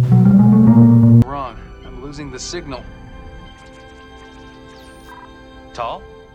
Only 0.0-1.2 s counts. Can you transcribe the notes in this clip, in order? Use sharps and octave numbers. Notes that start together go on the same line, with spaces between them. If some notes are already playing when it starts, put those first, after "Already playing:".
Already playing: B2
F#3
B2 G3
G#3
A3
A#2 A#3
A#2